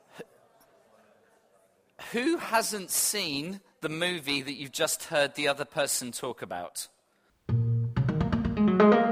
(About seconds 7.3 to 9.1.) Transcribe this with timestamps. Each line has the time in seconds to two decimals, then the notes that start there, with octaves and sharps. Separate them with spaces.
7.49 A#2
7.96 C#3
8.08 D#3
8.20 A#3
8.32 A#3
8.45 A#3
8.57 G#3
8.67 F#3
8.80 G#3
8.92 A#3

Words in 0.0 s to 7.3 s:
Who hasn't seen the movie that you've just heard the other person talk about?